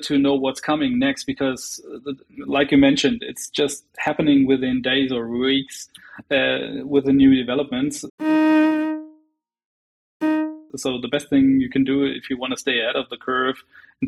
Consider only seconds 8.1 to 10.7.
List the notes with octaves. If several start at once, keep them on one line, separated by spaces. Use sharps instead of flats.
D#4
D#4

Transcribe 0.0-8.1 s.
to know what's coming next. Because, uh, like you mentioned, it's just happening within days or weeks uh, with the new developments.